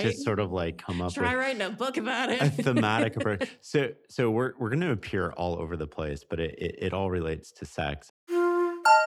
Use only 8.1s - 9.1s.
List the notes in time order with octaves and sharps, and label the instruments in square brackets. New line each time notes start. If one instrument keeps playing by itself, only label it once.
[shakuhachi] F4
[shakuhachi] D#5 [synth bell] A5 F6